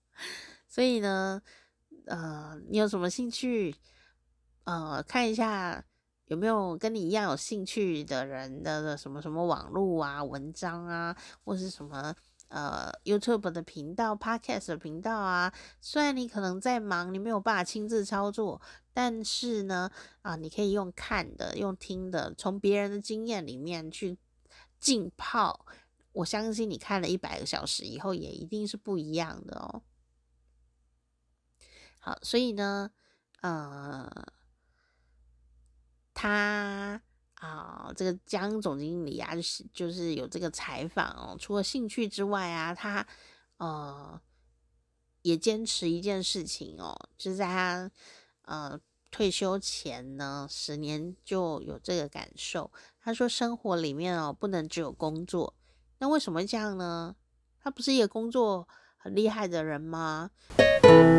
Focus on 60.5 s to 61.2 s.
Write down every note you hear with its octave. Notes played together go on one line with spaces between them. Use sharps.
C#5 D#5
C3 E3 A4 B4